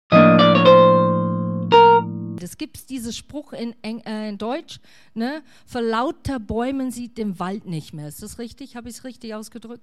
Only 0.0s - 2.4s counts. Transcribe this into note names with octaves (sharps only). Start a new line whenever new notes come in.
A2 F3 A#3 D4 D#5
D5
C#5
C5
A#4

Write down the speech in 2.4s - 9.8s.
Das gibt es diesen Spruch in, äh, in Deutsch, ne? Vor lauter Bäumen sieht den Wald nicht mehr. Ist das richtig? Habe ich es richtig ausgedrückt?